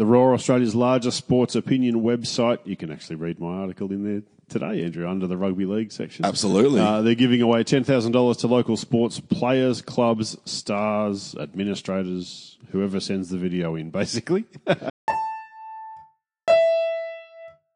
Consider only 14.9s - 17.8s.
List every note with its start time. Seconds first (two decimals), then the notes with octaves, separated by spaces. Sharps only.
15.08 A5
16.48 E5